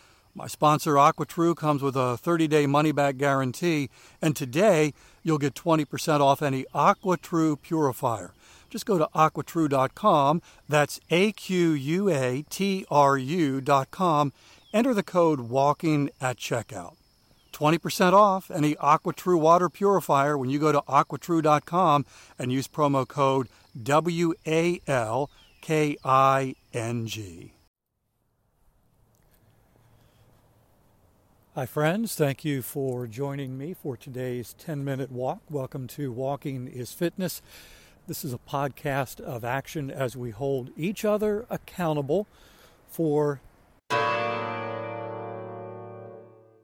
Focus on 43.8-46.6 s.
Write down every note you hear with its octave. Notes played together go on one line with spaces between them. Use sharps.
A2 F#3 A#3 D4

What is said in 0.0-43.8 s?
My sponsor, AquaTru, comes with a 30 day money back guarantee, and today you'll get 20% off any AquaTru purifier. Just go to aquatru.com, that's A Q U A T R U.com, enter the code WALKING at checkout. 20% off any AquaTru water purifier when you go to aquatru.com and use promo code W A L K I N G. Hi, friends. Thank you for joining me for today's 10 minute walk. Welcome to Walking is Fitness. This is a podcast of action as we hold each other accountable for